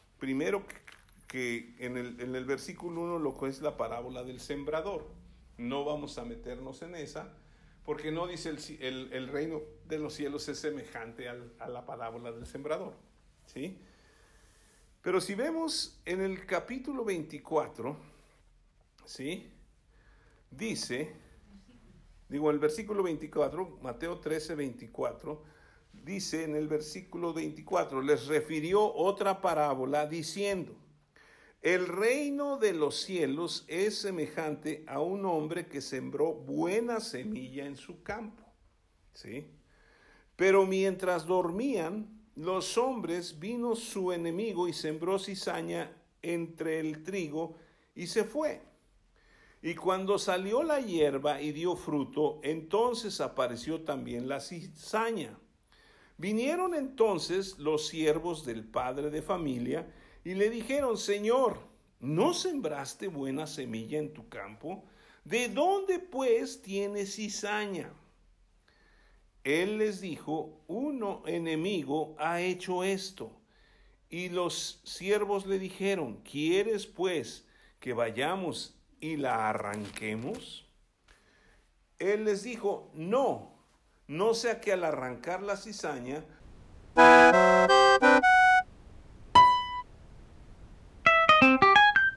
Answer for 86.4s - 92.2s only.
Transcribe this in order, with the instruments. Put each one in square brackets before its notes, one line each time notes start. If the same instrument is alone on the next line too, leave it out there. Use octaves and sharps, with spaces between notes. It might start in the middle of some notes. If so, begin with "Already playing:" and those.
[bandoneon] B3 E4 B4 G#5
F#3 C5 E5
G4 C5 G6
C4 D4 B4 G5
F#5
[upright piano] B5
[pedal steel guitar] E5
D#5
C4
G4
G#5
G6